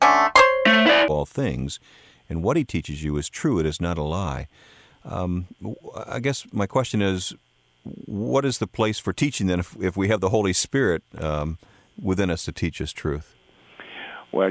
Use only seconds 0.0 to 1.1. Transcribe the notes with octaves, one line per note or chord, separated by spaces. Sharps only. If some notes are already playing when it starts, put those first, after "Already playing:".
D3 A3 C#4
C5 C#5 C6
A3
E4 D5